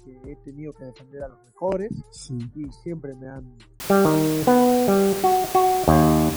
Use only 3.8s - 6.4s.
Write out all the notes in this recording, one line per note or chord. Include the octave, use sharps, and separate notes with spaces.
G3
D#3
B3
G3
F#4
F#4
D#2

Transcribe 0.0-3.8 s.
que he tenido que defender a los mejores y siempre me han